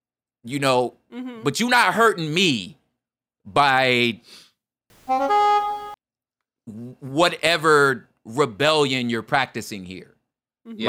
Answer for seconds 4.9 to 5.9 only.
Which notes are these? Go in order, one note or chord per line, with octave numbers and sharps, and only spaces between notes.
C4
C#4
G#4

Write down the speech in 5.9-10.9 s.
whatever rebellion you're practicing here. Yeah.